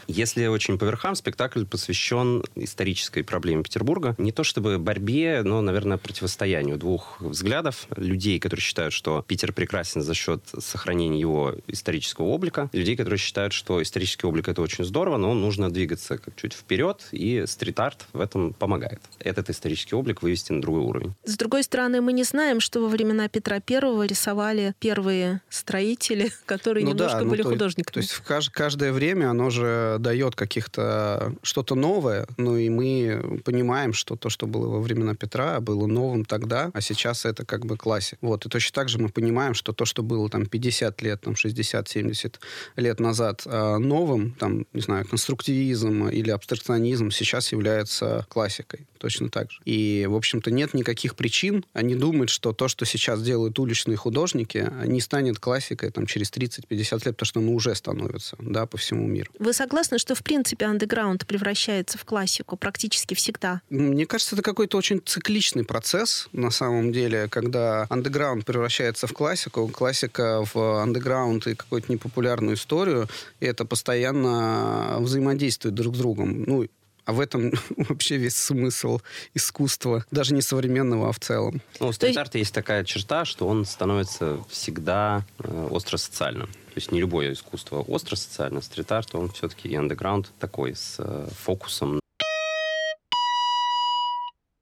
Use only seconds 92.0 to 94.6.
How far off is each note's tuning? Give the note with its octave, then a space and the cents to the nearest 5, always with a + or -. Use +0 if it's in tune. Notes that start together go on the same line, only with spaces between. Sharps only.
D#5 +25
B5 -25